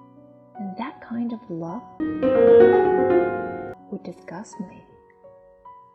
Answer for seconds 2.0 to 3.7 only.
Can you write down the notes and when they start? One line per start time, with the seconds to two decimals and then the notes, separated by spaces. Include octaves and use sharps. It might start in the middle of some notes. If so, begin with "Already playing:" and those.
Already playing: D#4
2.23 C4
2.35 A#3
2.47 A#3
2.60 F#4
2.73 G#4
2.85 F#4
2.98 C4
3.10 F4